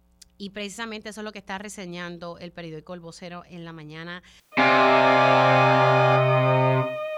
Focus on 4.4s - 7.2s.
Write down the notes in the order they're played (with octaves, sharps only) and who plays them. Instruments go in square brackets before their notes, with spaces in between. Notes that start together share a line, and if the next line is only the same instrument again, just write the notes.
[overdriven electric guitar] C3 [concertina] D5 F5 G#5 [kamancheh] D#5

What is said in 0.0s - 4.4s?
Y precisamente eso es lo que está reseñando el periódico El Vocero en la mañana